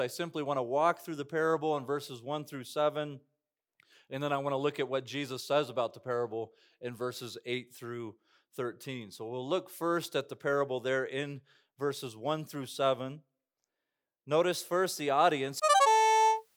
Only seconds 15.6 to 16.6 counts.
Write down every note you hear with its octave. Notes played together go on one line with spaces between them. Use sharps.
D#5
D5
G5
C#5
A4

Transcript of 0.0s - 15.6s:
I simply want to walk through the parable in verses 1 through 7 and then I want to look at what Jesus says about the parable in verses 8 through 13. So we'll look first at the parable there in verses 1 through 7. Notice first the audience.